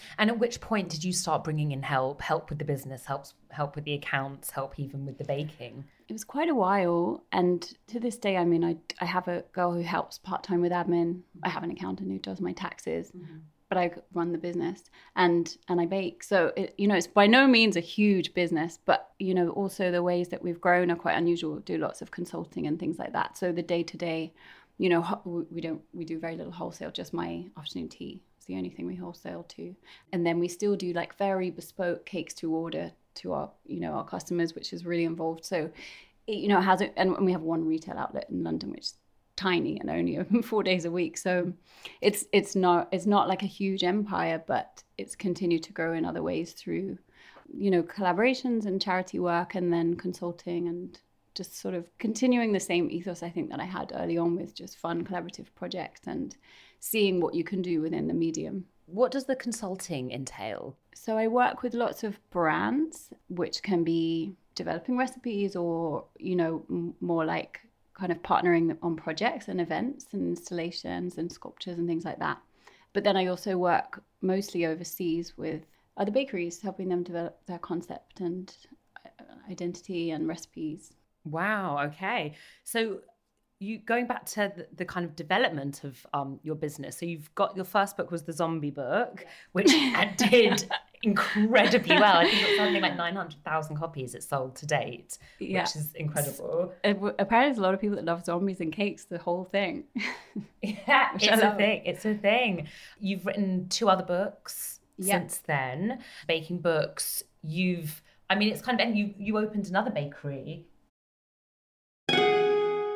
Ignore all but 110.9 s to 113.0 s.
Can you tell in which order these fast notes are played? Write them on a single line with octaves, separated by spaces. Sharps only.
G#5 F#5 G#4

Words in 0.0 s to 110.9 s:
And at which point did you start bringing in help help with the business help help with the accounts help even with the baking? It was quite a while and to this day i mean i, I have a girl who helps part-time with admin. I have an accountant who does my taxes. Mm-hmm but I run the business and and I bake. So it, you know, it's by no means a huge business, but you know, also the ways that we've grown are quite unusual. do lots of consulting and things like that. So the day to day, you know, we don't we do very little wholesale. Just my afternoon tea is the only thing we wholesale to, and then we still do like very bespoke cakes to order to our you know our customers, which is really involved. So you know, has it, and we have one retail outlet in London, which tiny and only open four days a week. So it's it's not it's not like a huge empire, but it's continued to grow in other ways through, you know, collaborations and charity work, and then consulting and just sort of continuing the same ethos I think that I had early on with just fun collaborative projects and seeing what you can do within the medium. What does the consulting entail? So I work with lots of brands, which can be developing recipes or you know m- more like kind of partnering on projects and events and installations and sculptures and things like that. But then I also work mostly overseas with other bakeries, helping them develop their concept and uh, identity and recipes. Wow. Okay. So you going back to the, the kind of development of um, your business. So you've got your first book was the zombie book, which I did incredibly well. I think it's something like nine hundred thousand copies it sold to date, yeah. which is incredible. apparently, there's a lot of people that love zombies and cakes. The whole thing. yeah, it's a thing. It's a thing. You've written two other books yeah. since then, baking books. You've, I mean, it's kind of, and you you opened another bakery